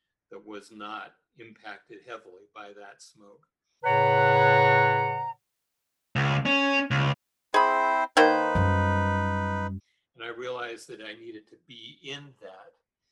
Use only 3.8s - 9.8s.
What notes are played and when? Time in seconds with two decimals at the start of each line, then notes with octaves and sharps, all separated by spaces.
3.84 A2 C#3 B4 C#5 F#5 A#5
6.16 C#2
6.46 C#4
6.91 C#2
7.54 C4 E4 G#4 C5 B5
8.17 D#3 A#3 D#4 B4 C5
8.55 F#2 G3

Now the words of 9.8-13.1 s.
And I realized that I needed to be in that